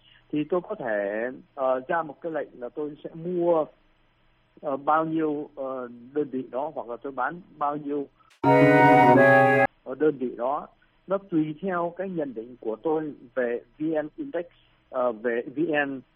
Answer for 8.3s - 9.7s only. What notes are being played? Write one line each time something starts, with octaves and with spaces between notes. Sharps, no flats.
C#3 B4 D#5 F#5 A#5
D3
C#3
C3
B2
C3 G#4 C#5 E5 G5